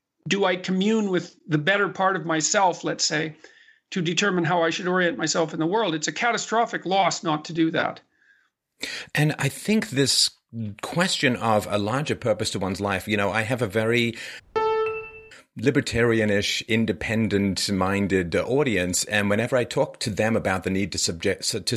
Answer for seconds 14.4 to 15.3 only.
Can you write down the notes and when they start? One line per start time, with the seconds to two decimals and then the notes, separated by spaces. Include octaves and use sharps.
14.56 A4
14.86 E7